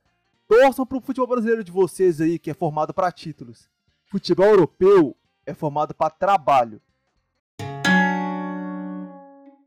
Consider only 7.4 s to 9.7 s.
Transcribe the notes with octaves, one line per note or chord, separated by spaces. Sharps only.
C#3
F#3 C#4 D4 F#4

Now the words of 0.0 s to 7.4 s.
Torçam pro futebol brasileiro de vocês aí, que é formado para títulos. Futebol europeu é formado para trabalho.